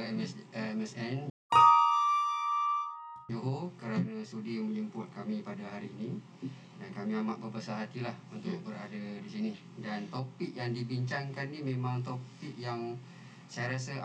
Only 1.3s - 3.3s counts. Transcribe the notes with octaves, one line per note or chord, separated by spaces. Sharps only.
A#5 D6 D#6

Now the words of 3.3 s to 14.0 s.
Johor kerana sudi menjemput kami pada hari ini. Dan kami amat berbesar hatilah untuk berada di sini. Dan topik yang dibincangkan ni memang topik yang saya rasa